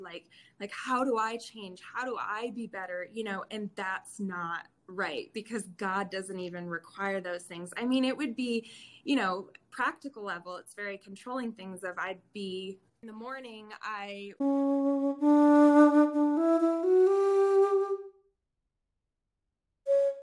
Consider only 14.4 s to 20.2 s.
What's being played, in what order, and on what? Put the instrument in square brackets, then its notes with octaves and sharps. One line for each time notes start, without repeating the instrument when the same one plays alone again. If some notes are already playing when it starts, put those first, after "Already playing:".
Already playing: [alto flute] C#4
D4
D4
E4
E4
F#4
G4
C#5